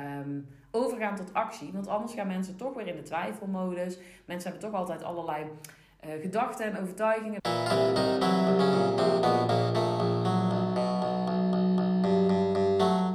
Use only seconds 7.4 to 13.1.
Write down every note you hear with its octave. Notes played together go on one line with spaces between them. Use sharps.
A#2 E3 E4
F4
C2 E3 E4
C2 D#3 D#4
E3 F#3 E4
C2
C#3 C#4
A#2
A#1 C3 C4
A#1 B2 B3
A#1 A#2 A#3
A#2 A3
A#1
F#3
B1
B2
B1
B1
B1
B1
G2
G2
G2
F#3 A3